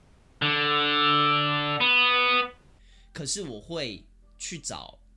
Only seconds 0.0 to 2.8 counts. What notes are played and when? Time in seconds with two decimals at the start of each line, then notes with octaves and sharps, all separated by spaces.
0.42 D3
1.81 B3